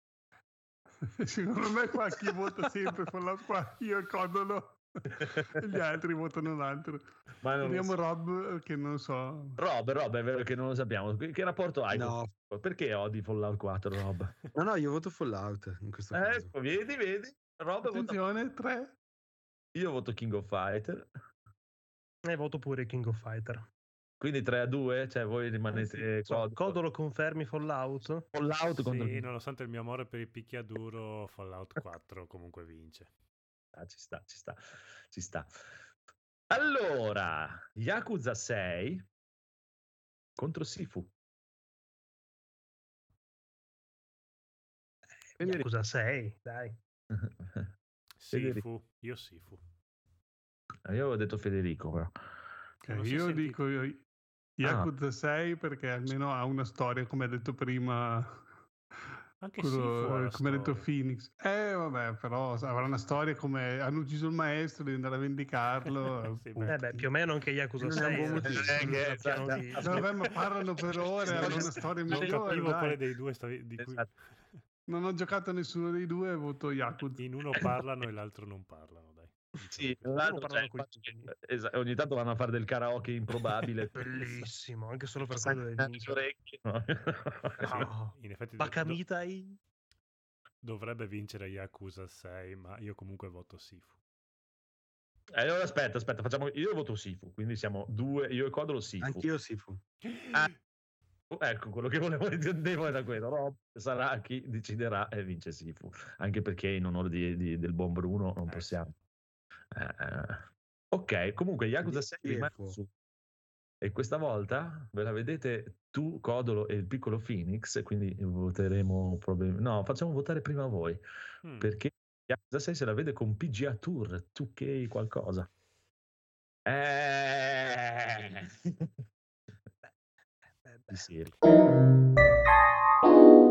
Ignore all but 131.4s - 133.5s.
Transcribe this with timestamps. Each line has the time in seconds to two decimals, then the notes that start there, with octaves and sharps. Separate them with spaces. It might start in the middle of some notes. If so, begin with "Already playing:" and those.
131.43 E3 F#3 D#4 E4 A#4
131.67 C3
132.16 A#1 D5 B6
132.45 G#5 A5 C6 C#6 D#6 A#6
133.03 B3 D4 D#4 F4 F#4 G#4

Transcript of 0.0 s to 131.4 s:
Secondo me qua chi vota sempre Fallout 4, io e Codolo, gli altri votano un altro. Ma non Vediamo so. Rob che non so. Rob, Rob, è vero che non lo sappiamo. Che che rapporto hai? No, Perché odi Fallout 4, Rob? no, no, io voto Fallout in questo caso. Ecco, vedi, vedi. Rob vota... Attenzione, 3. Io voto King of Fighter. e voto pure King of Fighter. Quindi 3 a 2, cioè voi rimanete Eh So, Codolo. Codolo confermi Fallout? Fallout contro Sì, nonostante il mio amore per il picchiaduro, Fallout 4 comunque vince. Ah, ci sta, ci sta, ci sta. Allora, Yakuza 6 contro Sifu. Federico. Scusa, 6, dai. Sifu, io Sifu. Io avevo detto Federico, però. Ok, Non si è io sentito. dico io- Yakuza 6 perché almeno ha una storia, come ha detto prima. Anche quello- come ha detto. Phoenix. Eh, vabbè, però avrà una storia come hanno ucciso il maestro, devi andare a vendicarlo. Sì, appunto. Eh beh, più o meno anche Yakuza Non è 6. buon eh, non Eh, vabbè, ma parlano per ore, hanno una storia Non migliore. capivo dai. quale dei due stavi, di cui... Esatto. Non ho giocato a nessuno dei due, voto Yakuza. In uno parlano e l'altro non parlano, dai. Sì, l'altro, cioè, coi infatti, figli. esa- ogni tanto vanno a fare del karaoke improbabile. Bellissimo, anche solo per quello deve le vincere. orecchie. no? No. in effetti Bakamitai? dovrebbe vincere Yakuza 6, ma io comunque voto Sifu. Eh, allora aspetta, aspetta, facciamo. Io voto Sifu, quindi siamo due, io e Codolo Sifu. Anch'io Sifu. Ah. Ecco quello che volevo intendevo era quello. Rob sarà chi deciderà e vince Sifu. Anche perché in onore di- di- del buon Bruno non Eh, possiamo. Eh, ok, comunque Yakuza 6 rimane su. E questa volta ve la vedete tu, Codolo e il piccolo Phoenix, quindi voteremo probabilmente... No, facciamo votare prima voi, Mm. perché Yakuza 6 se la vede con PGA Tour, 2K qualcosa. Eh... Eh, beh.